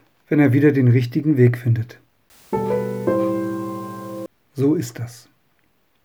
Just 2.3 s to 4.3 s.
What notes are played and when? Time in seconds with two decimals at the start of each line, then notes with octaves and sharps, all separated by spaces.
2.52 B2 G3 A4
2.70 B4
3.07 A2 G3 C5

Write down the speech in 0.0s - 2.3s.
wenn er wieder den richtigen Weg findet.